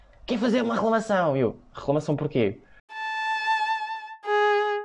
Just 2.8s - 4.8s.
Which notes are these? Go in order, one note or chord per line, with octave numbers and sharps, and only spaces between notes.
A5
G#4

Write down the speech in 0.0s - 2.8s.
Quer fazer uma reclamação? Eu, reclamação porquê?